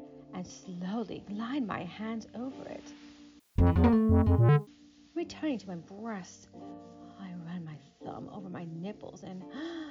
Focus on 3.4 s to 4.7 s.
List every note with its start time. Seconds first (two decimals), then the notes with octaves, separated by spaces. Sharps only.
3.58 F2 F3
3.67 E3
3.76 E2 F3
3.84 A#3
3.92 A3
4.09 F2
4.26 F2 G#3
4.38 A#2
4.49 D3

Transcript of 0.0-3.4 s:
and slowly glide my hands over it.